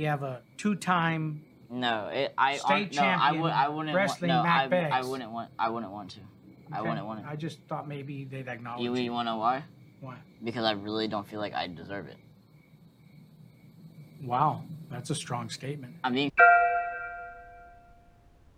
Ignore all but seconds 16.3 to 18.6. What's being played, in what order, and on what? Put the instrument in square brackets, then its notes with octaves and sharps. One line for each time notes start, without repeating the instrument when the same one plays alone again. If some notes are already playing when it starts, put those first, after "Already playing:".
[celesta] B4 F5 F6 G6 D7 E7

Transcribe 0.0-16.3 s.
have a two-time No, it, I State no, I champion would I wouldn't wrestling want, no, I, Beggs. I wouldn't want I wouldn't want to. I wouldn't want to. I just thought maybe they'd acknowledge You, you want to know why? Why? Because I really don't feel like I deserve it. Wow, that's a strong statement. I'm being